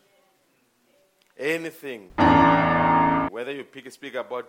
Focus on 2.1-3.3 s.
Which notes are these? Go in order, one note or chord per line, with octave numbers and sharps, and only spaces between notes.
A1 E2 D4 A#5